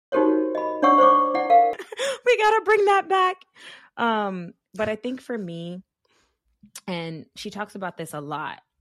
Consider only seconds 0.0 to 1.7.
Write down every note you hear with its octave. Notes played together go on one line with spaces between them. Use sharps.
D#4 F#4 G4 A#4 C5 C#5
D#5 B5
D4 C#5 D5 F#5 C#6 E6
C5 D5 C#6 D6
E4 D5 F#5
A#4 F5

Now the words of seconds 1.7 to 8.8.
we gotta bring that back. Um, but I think for me, and she talks about this a lot,